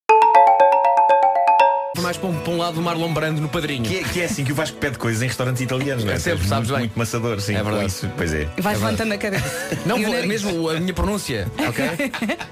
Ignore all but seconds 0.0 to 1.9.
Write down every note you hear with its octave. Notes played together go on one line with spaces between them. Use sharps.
A4 A5
A#5
C#5 F5 A5
G5
C#5 A5
A#5
F5 A#5
A5
C#5 A5
G5
F5
A5
C#5 A#5